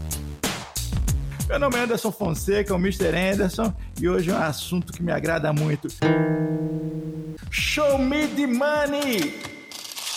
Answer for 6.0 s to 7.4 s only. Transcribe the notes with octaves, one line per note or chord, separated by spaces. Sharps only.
D#3 E3